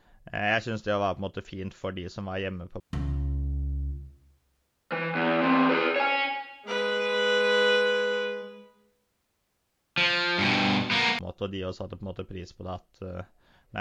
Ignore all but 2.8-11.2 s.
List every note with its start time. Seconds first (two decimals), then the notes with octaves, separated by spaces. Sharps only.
2.93 C#2
4.92 E3
5.15 E2
5.42 E3 C4
5.69 G#4 B4
5.96 C#5 G#5
6.66 G#3 B4
9.98 F3
10.38 G2 B2
10.91 A#3 B3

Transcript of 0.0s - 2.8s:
eh, jeg syns det var på en måte fint for de som var hjemme, på